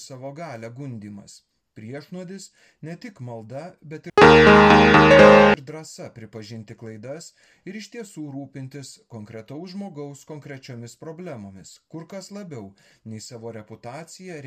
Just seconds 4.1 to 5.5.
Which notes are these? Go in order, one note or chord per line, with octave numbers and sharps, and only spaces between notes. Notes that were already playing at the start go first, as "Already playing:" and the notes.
G#4
D#2 A#4
G#3
D#2
D#2
C#5
G#3 C5